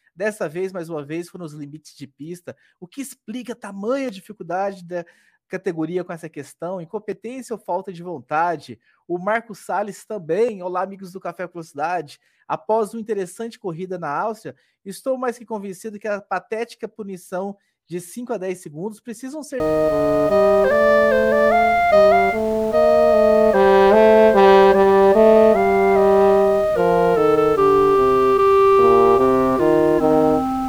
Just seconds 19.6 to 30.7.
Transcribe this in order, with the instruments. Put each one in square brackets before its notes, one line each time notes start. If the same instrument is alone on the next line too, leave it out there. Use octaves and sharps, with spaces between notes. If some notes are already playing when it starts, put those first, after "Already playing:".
Already playing: [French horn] D#3 [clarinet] D#5
[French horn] D3
[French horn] G3 [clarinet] D#5
[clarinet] C5
[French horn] A3 [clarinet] D5
[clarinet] C5
D5
F5
[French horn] G3 [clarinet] D#5
[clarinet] F5
[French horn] A3
[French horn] A#3 [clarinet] D#5
[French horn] A3
[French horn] G3 [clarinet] C5
[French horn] A3
G3
[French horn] G3 [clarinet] D5
[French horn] A3 [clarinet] D#5
[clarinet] D#5
[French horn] G3 [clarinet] F5
[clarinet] D#5
[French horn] F3 [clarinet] A#4
[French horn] D#3 [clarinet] A4
[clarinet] A4
[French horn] D3 [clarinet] G4
[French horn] C3
[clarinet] G4
[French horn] A#2
[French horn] C3 [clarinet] G4
[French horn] D#3 [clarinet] F4
[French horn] D#3 [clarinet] C4